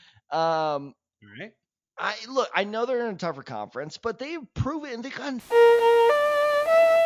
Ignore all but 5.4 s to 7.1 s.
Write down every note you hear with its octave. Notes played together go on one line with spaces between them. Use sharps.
A#4
A#4
D5
E5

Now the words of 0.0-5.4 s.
Um, All right. I look, I know they're in a tougher conference, but they've proven and they've gotten